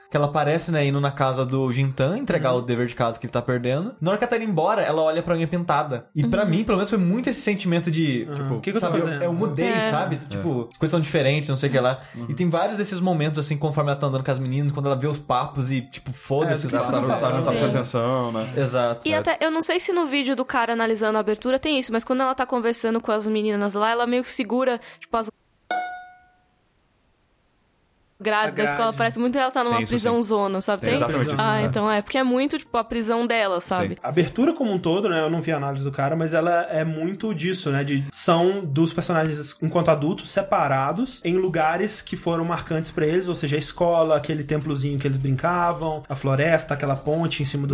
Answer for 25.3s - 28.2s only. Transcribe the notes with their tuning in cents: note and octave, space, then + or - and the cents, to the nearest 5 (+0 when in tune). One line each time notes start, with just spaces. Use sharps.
F#5 -25